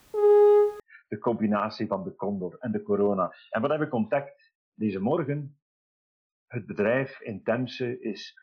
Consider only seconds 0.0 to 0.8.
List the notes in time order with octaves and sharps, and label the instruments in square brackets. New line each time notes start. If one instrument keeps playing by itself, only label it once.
[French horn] G#4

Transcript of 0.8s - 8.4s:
De combinatie van de Condor en de corona. En wat heb ik ontdekt deze morgen? Het bedrijf in Temse is